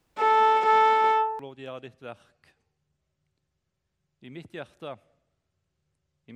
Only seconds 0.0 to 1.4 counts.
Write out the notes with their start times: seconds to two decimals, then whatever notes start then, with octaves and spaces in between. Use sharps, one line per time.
0.19 A4
0.66 A4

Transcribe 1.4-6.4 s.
lov til å gjøre ditt verk i mitt hjerte, i